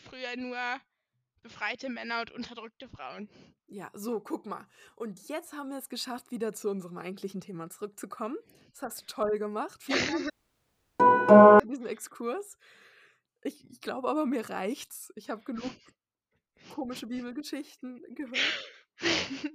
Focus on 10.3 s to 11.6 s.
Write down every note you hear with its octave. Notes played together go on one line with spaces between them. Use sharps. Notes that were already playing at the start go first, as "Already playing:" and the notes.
B4
G#3